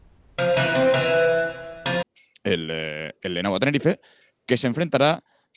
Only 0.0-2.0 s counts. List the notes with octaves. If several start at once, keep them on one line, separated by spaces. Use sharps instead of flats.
F3
E3
C4
E3
F3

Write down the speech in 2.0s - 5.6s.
el, eh, el Lenovo Tenerife que se enfrentará